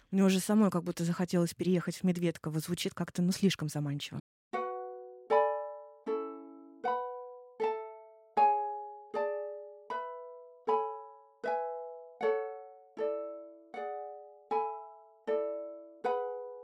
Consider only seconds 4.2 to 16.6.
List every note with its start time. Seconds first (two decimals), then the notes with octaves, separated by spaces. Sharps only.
4.53 F#4 B4 F#5
5.30 A4 D5 G#5 B5
6.06 C#4 E4 A4
6.84 B4 F#5 B5
7.60 A4 E5 A5
8.37 G#4 C#5 G#5
9.14 G#4 D5 A5
9.90 B4 E5 B5
10.67 A4 C#5 G#5 B5
11.44 B4 E5 G#5
12.21 A4 C#5 F#5
12.97 E4 A4 D5
13.74 G#4 D5 F#5
14.51 A4 E5 G#5 B5
15.27 E4 A4 D5
16.04 G#4 B4 F#5 B5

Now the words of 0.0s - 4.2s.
Мне уже самой как будто захотелось переехать в Медведково. Звучит как-то, ну, слишком заманчиво.